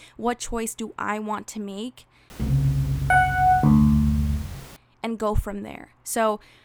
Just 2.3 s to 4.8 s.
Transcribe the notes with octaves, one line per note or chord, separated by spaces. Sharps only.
F#1 C2
F#5
D2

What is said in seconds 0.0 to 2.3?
what choice do I want to make